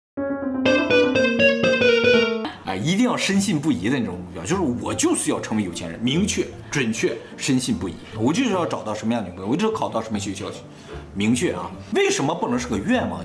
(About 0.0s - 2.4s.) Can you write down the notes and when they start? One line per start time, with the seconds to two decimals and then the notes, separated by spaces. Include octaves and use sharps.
0.17 C#4
0.30 C#4
0.42 C4
0.54 C4
0.66 D4 C5
0.78 E4
0.91 D4 B4
1.03 C4
1.15 A#3 C5
1.40 C#5
1.64 C5
1.82 B4
1.89 A#4
2.04 B4
2.13 A3 A#4